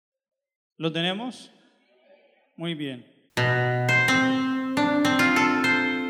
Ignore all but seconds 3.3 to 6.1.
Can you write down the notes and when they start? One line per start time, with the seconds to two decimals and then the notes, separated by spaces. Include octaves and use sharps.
3.37 B2
3.89 C5
4.08 C4
4.77 D4
5.05 C4
5.19 F4
5.36 A4
5.64 C5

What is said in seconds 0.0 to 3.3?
¿Lo tenemos? Muy bien.